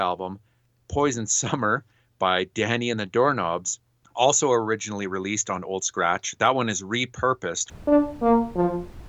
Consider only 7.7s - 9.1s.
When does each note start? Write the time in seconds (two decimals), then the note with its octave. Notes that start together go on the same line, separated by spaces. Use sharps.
7.87 D4
8.22 A#3
8.56 F3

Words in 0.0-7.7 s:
album, Poison Summer by Danny and the Doorknobs, also originally released on Old Scratch. That one is repurposed